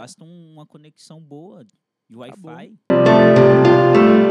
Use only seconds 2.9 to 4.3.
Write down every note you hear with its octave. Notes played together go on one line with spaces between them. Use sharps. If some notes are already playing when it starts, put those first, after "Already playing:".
Already playing: C3 F3 G3
F3 A3
C3
G3
F4
G3 A3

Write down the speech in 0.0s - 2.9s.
Basta um- uma conexão boa de Wi-Fi.